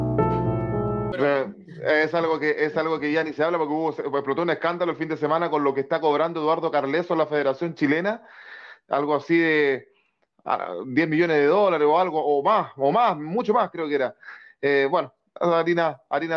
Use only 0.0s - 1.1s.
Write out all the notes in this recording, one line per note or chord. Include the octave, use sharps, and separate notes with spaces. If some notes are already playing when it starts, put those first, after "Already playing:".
Already playing: B1 A3
F3 A4
A2
G#3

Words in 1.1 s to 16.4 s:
Eh, Es algo que es algo que ya ni se habla porque hubo, explotó un escándalo el fin de semana con lo que está cobrando Eduardo Carleso la Federación Chilena, algo así de ah, 10 millones de dólares o algo, o más, o más, mucho más creo que era. Eh, bueno, harina, harina